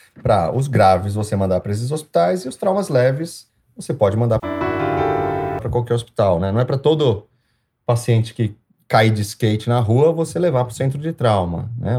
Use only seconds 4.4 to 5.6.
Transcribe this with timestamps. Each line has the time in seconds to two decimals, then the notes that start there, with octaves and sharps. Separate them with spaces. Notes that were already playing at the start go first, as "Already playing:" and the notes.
4.42 F#2 D4 E4
4.61 G#1 E4 F#4
4.79 D3 F4 G4
4.93 G#4
4.97 G#1 G4 A4
5.16 F#2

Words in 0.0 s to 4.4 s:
para os graves você mandar para esses hospitais e os traumas leves você pode mandar